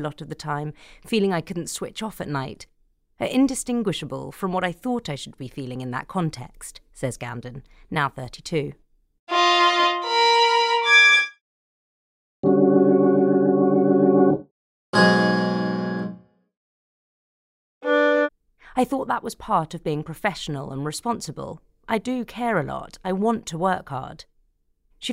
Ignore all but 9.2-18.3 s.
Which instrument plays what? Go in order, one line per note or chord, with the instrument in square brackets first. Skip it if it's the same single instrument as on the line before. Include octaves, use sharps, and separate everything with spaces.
[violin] F4 D#5
A#4 B5
D6 G#6
[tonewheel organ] D3 G3 C#4 F#4
[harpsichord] B1 G#2 G#3 G#4
[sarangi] D4 [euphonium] B4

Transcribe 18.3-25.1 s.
I thought that was part of being professional and responsible. I do care a lot. I want to work hard. She